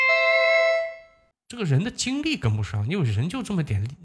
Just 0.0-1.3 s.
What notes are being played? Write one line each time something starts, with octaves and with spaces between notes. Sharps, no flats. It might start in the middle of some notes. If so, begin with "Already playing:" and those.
Already playing: C5
E5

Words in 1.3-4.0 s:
这个人的精力跟不上，因为人就这么点，